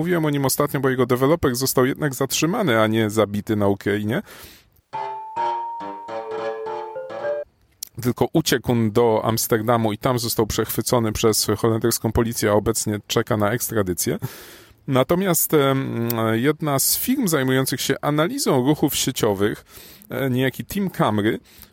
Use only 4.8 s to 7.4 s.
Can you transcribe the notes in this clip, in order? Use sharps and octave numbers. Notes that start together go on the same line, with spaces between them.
C3 A5
A#2 A#5
G2
A2
A#2
A2
A#2 A5
C5
A2
A#2
D5